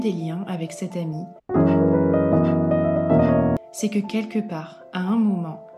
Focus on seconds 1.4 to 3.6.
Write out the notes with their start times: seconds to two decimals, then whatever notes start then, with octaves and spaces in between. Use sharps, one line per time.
1.49 F#4
1.54 F#2 E3 G#3 C#4 G#4
1.68 A#4
1.81 B4
1.93 B4
2.13 D#5
2.32 F#2 E3 B3 D#5
2.71 D#5
2.84 E5
2.96 D#5
3.09 E2 B2 A#3 C#4 E5
3.19 D#5
3.28 C#5
3.39 D#5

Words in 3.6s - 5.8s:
c'est que quelque part, à un moment,